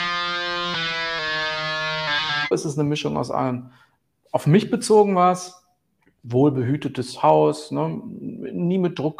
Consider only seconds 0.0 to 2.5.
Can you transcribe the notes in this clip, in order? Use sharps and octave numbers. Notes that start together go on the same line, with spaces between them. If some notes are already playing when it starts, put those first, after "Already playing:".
Already playing: F3
E3
D#3
D3
D#3
D3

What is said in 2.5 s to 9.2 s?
ist es eine Mischung aus allem. Auf mich bezogen war es wohlbehütetes Haus, ne? nie mit Druck